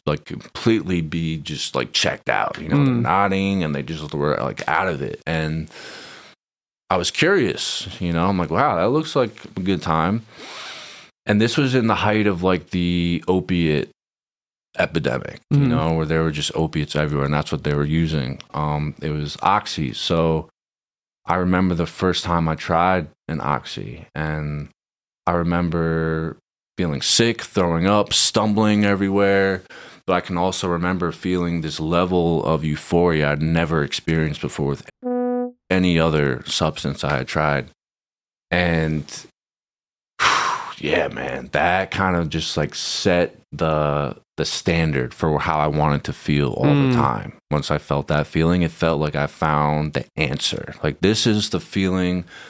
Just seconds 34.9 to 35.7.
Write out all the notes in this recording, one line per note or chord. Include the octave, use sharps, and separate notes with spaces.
B3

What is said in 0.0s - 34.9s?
like completely be just like checked out you know Mm. nodding and they just were like out of it and i was curious you know i'm like wow that looks like a good time and this was in the height of like the opiate epidemic you Mhm. know where there were just opiates everywhere and that's what they were using um it was oxy so i remember the first time i tried an oxy and I remember feeling sick, throwing up, stumbling everywhere. But I can also remember feeling this level of euphoria I'd never experienced before with